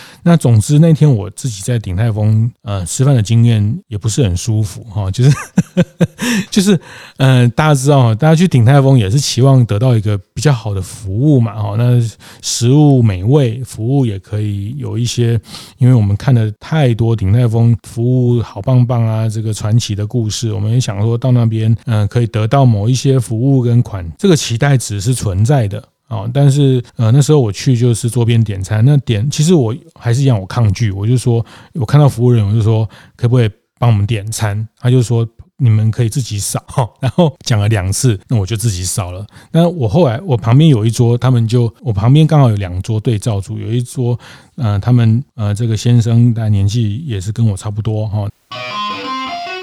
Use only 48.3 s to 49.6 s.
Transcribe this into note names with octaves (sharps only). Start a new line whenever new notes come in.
B2 D#5
G#3
D4 B4
C4
D#2 F5
F#4